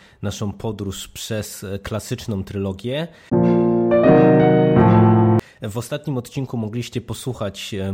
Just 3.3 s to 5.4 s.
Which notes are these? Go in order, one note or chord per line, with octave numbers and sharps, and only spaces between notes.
A#2 F3
D5
C3 D#3 F#3 D#5
F#5
A2 F3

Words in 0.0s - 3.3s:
naszą podróż przez klasyczną trylogię.